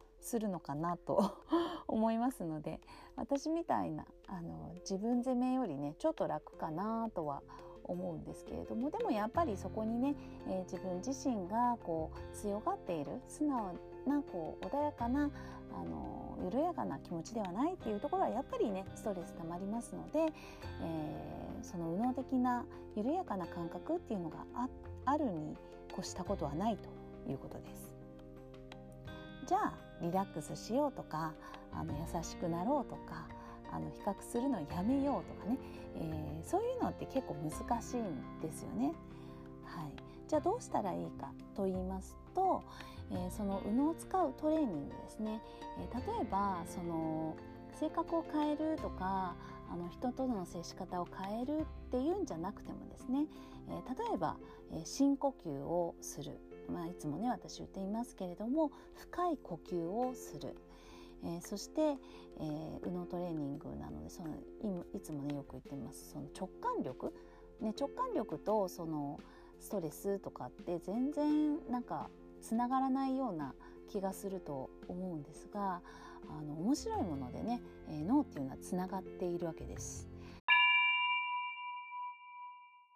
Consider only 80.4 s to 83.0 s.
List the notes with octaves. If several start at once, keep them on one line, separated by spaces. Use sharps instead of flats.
B5 D7 F7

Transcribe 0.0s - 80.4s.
するのかなと思いますので私みたいなあの自分責めよりねちょっと楽かなとは思うんですけれどもでもやっぱりそこにね、えー、自分自身がこう強がっている素直なこう穏やかなあの緩やかな気持ちではないっていうところはやっぱりねストレスたまりますので、えー、その右脳的な緩やかな感覚っていうのがああるに越したことはないということです。じゃあリラックスしようとかあの優しくなろうとかあの比較するのやめようとかね、えー、そういうのって結構難しいんですよね。はい、じゃあどうしたらいいかと言いますと、えー、その右脳を使うトレーニングですね、えー、例えばその性格を変えるとかあの人との接し方を変えるっていうんじゃなくてもですね、えー、例えば、えー、深呼吸をする、まあ、いつもね私言っていますけれども深い呼吸をする。えー、そして、えー、右脳トレーニングなのでそのいつもねよく言ってます。その直感力、ね、直感力とそのストレスとかって全然なんかつながらないような気がすると思うんですがあの面白いものでね、えー、脳っていうのはつながっているわけです。